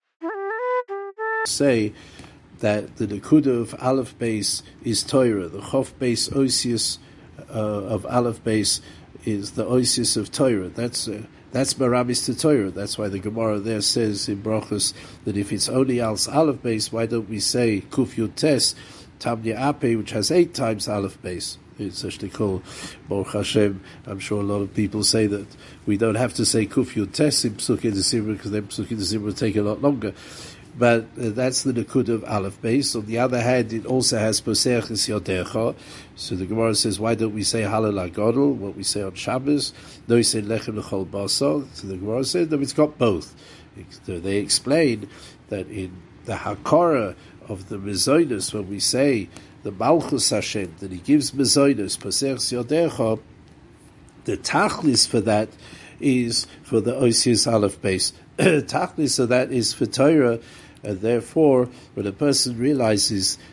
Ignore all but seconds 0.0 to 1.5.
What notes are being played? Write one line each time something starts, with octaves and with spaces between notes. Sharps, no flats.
E4
A4
G4
A4
B4
G4
A4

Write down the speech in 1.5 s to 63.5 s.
say that the Nekuda of Aleph base is Torah. The Chof base Osius uh, of Aleph base is the Osius of Torah. That's uh, that's Marabis to Torah. That's why the Gemara there says in Brachos that if it's only Al's Aleph base, why don't we say Kuf Tes Tamnia Ape, which has eight times Aleph base? It's actually called Baruch Hashem. I'm sure a lot of people say that we don't have to say Kuf Yud Tes in Psuk in the because then the Zimra will take a lot longer. But uh, that's the Nakud of Aleph base. On the other hand, it also has Posech Yotecha. So the Gemara says, why don't we say Halal Agodol, what we say on Shabbos? No, we say Lechem Lechol Basar. So the Gemara says, no, it's got both. So They explain that in the Hakara of the Mizoinus, when we say the Malchus Hashem, that he gives Mizoinus, Posech Yotecha, the Tachlis for that is for the Oisius Aleph base. Tachlis of that is for Torah, and therefore, when a person realizes